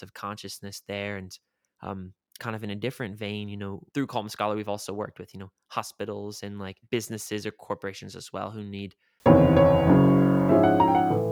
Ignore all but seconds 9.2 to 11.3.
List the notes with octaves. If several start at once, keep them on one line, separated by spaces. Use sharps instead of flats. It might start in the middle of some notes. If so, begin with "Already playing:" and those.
F#1 E2 C3 D#3 C#5
C#5
F#1 F#2 C#3
G#2 F3 G#3 C#4 E4 E5
F#5
A#5
G5
F#5
A2 E3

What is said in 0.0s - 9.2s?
of consciousness there and um, kind of in a different vein, you know, through Calm Scholar, we've also worked with, you know, hospitals and like businesses or corporations as well who need